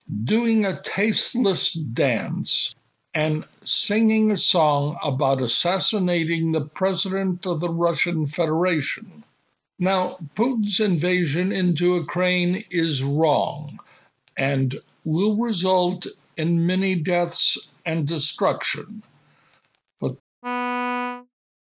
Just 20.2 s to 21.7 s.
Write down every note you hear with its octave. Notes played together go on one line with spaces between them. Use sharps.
B3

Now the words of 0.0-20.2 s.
doing a tasteless dance and singing a song about assassinating the president of the Russian Federation. Now, Putin's invasion into Ukraine is wrong and will result in many deaths and destruction. But